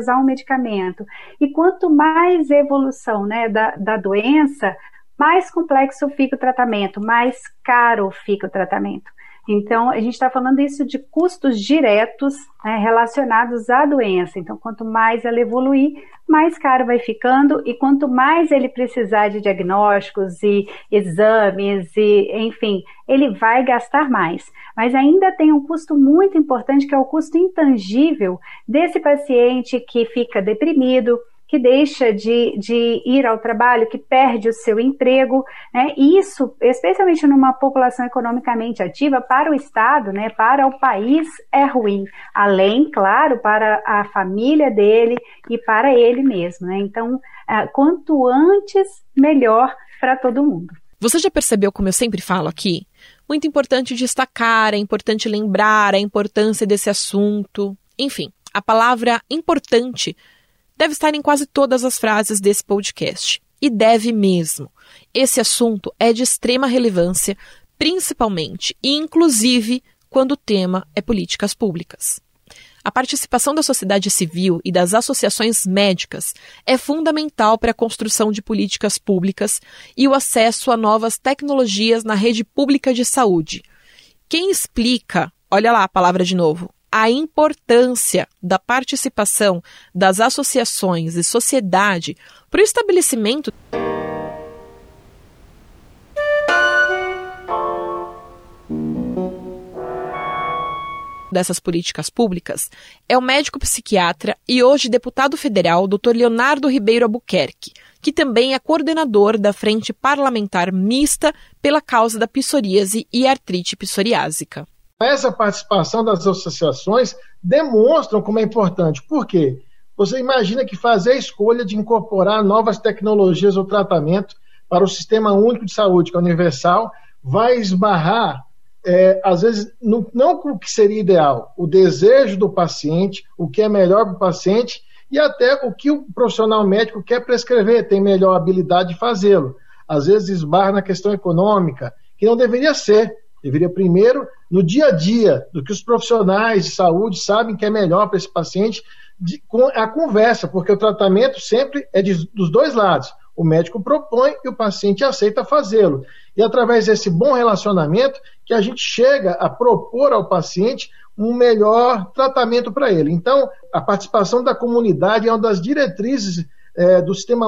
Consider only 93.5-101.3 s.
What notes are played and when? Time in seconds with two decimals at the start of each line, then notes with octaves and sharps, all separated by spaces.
93.73 G2 D#3 A#3
96.16 D5
96.48 F4 D5 F#6
96.89 F#4
97.48 F3 G3 A3 C#6
98.69 D#2
98.94 B1
99.16 F#3
99.74 D#2 D3 E3 F#4
100.13 C#6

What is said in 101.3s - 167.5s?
dessas políticas públicas é o médico psiquiatra e hoje deputado federal Dr. Leonardo Ribeiro Albuquerque, que também é coordenador da Frente Parlamentar Mista pela causa da psoríase e artrite psoriásica. Essa participação das associações demonstram como é importante. Por quê? Você imagina que fazer a escolha de incorporar novas tecnologias ou tratamento para o sistema único de saúde, que é universal, vai esbarrar, é, às vezes, no, não com o que seria ideal, o desejo do paciente, o que é melhor para o paciente e até o que o profissional médico quer prescrever, tem melhor habilidade de fazê-lo. Às vezes esbarra na questão econômica, que não deveria ser. Deveria primeiro, no dia a dia, do que os profissionais de saúde sabem que é melhor para esse paciente, de, com a conversa, porque o tratamento sempre é de, dos dois lados. O médico propõe e o paciente aceita fazê-lo. E através desse bom relacionamento que a gente chega a propor ao paciente um melhor tratamento para ele. Então, a participação da comunidade é uma das diretrizes é, do Sistema